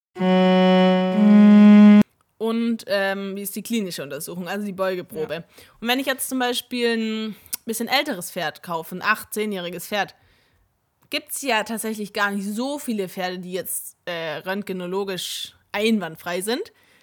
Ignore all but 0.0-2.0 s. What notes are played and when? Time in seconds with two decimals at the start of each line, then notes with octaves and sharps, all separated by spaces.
0.19 F#3
1.16 G#3